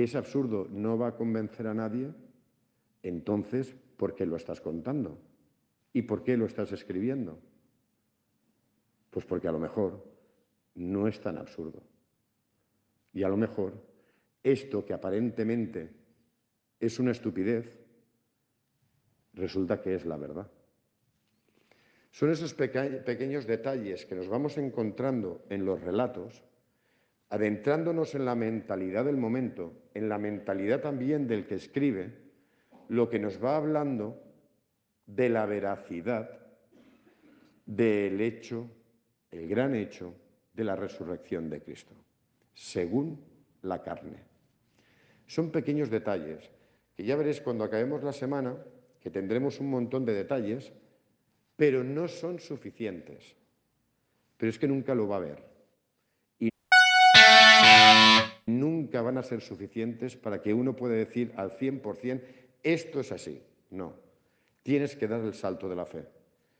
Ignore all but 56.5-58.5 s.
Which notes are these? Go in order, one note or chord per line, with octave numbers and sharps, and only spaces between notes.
F#5
A3
A2